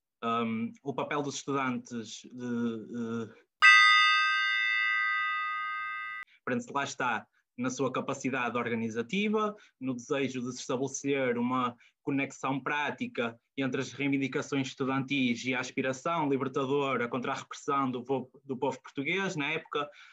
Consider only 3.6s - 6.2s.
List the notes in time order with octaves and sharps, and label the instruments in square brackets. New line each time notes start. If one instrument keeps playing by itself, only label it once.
[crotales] D#6 G6 B6 C7 E7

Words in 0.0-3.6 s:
Um, o papel dos estudantes de,